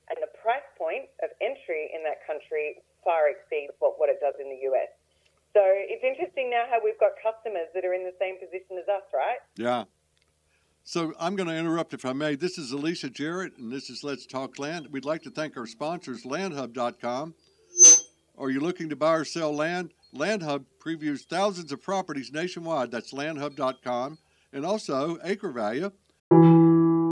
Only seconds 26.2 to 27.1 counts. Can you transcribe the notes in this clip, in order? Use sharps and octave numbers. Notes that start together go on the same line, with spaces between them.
E3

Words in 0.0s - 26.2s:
And the price point of entry in that country far exceeds what, what it does in the US. So it's interesting now how we've got customers that are in the same position as us, right? Yeah. So I'm going to interrupt if I may. This is Alicia Jarrett, and this is Let's Talk Land. We'd like to thank our sponsors, LandHub.com. Are you looking to buy or sell land? LandHub previews thousands of properties nationwide. That's LandHub.com. And also Acre Value.